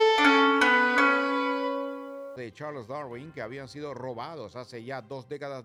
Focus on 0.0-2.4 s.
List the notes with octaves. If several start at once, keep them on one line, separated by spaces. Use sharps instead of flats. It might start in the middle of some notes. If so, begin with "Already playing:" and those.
Already playing: A4
D4
C#4
B3 B4
C#4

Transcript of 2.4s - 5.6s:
de Charles Darwin que habían sido robados hace ya dos décadas